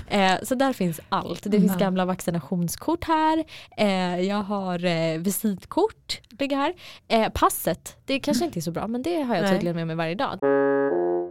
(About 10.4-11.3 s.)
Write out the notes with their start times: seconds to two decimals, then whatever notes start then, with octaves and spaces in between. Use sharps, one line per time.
10.42 C#3
10.90 F2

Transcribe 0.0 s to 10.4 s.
Eh, så där finns allt. Det finns Mm. gamla vaccinationskort här. Eh, jag har eh, visitkort ligger här. Eh, passet, det kanske inte är så bra men det har jag Nej. tydligen med mig varje dag.